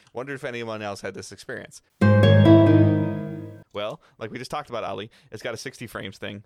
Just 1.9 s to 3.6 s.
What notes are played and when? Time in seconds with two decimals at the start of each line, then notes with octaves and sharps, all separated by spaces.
2.01 G#2 C5
2.23 D#3 C#5
2.45 G#2 E4
2.66 D#3 D#4